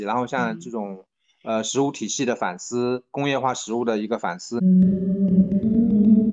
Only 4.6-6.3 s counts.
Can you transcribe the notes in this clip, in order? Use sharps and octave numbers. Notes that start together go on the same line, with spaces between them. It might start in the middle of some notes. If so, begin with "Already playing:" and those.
Already playing: F#3
G3
F#3
G3
A3
A#3
G#3
A3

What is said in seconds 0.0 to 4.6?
然后像这种呃食物体系的反思，工业化食物的一个反思。